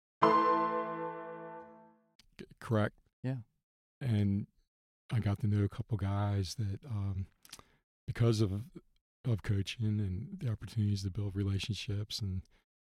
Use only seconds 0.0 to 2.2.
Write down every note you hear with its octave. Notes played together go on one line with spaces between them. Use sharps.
E3 A3 C6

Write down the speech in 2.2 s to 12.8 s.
c- correct. Yeah. And I got to know a couple guys that, um, because of of coaching and the opportunities to build relationships and